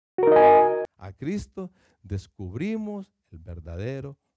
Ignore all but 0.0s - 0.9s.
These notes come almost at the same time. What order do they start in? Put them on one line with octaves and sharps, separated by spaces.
F#4 A#4 D#4 D#5 G#5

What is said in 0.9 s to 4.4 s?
a Cristo, descubrimos el verdadero